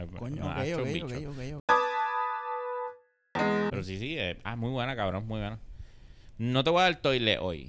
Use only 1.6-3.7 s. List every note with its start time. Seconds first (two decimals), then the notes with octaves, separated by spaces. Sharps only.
1.69 B4 A5 D6 D#6 G#6
3.35 E2 G#3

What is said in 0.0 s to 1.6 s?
Coño, no, ok, action, ok, bicho. ok, ok, ok.